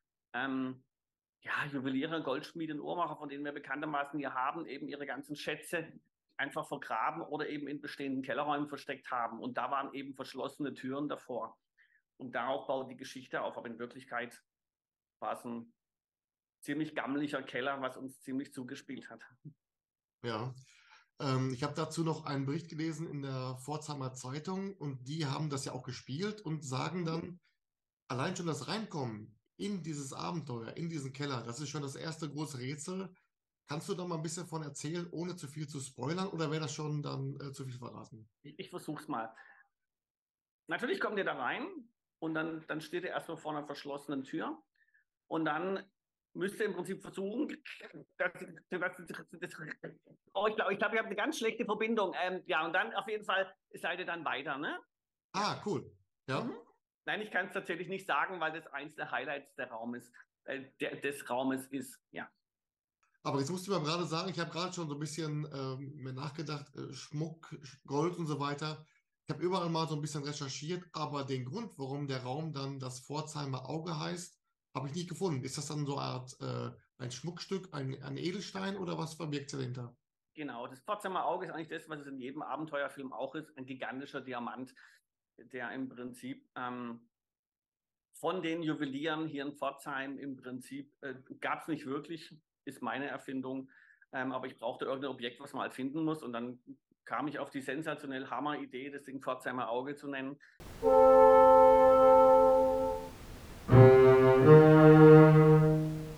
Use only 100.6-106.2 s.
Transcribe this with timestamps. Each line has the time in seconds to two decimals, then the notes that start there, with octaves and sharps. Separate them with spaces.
100.83 C4 A4
103.69 C3
104.43 D#3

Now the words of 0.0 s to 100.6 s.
ähm, ja, Juweliere, Goldschmiede und Uhrmacher, von denen wir bekanntermaßen hier haben, eben ihre ganzen Schätze einfach vergraben oder eben in bestehenden Kellerräumen versteckt haben. Und da waren eben verschlossene Türen davor. Und darauf baut die Geschichte auf. Aber in Wirklichkeit war es ein ziemlich gammeliger Keller, was uns ziemlich zugespielt hat. Ja, ähm, ich habe dazu noch einen Bericht gelesen in der Pforzheimer Zeitung und die haben das ja auch gespielt und sagen dann, allein schon das Reinkommen in dieses Abenteuer, in diesen Keller, das ist schon das erste große Rätsel. Kannst du da mal ein bisschen von erzählen, ohne zu viel zu spoilern, oder wäre das schon dann äh, zu viel verraten? Ich, ich versuche es mal. Natürlich kommt ihr da rein und dann, dann steht ihr erstmal vor einer verschlossenen Tür und dann müsste im Prinzip versuchen, dass, dass, dass, oh, ich glaube, ich, glaub, ich habe eine ganz schlechte Verbindung. Ähm, ja, und dann auf jeden Fall seid ihr dann weiter, ne? Ah, cool. Ja. Mhm. Nein, ich kann es tatsächlich nicht sagen, weil das eins der Highlights der Raumes, äh, der, des Raumes ist, ja. Aber jetzt musst du mir gerade sagen, ich habe gerade schon so ein bisschen ähm, mir nachgedacht, äh, Schmuck, Gold und so weiter. Ich habe überall mal so ein bisschen recherchiert, aber den Grund, warum der Raum dann das Pforzheimer Auge heißt, habe ich nicht gefunden. Ist das dann so eine Art äh, ein Schmuckstück, ein, ein Edelstein oder was verbirgt dahinter? Genau, das Pforzheimer Auge ist eigentlich das, was es in jedem Abenteuerfilm auch ist, ein gigantischer Diamant, der im Prinzip ähm, von den Juwelieren hier in Pforzheim im Prinzip äh, gab es nicht wirklich, ist meine Erfindung. Ähm, aber ich brauchte irgendein Objekt, was man halt finden muss. Und dann kam ich auf die sensationell Hammer-Idee, das Ding Pforzheimer Auge zu nennen.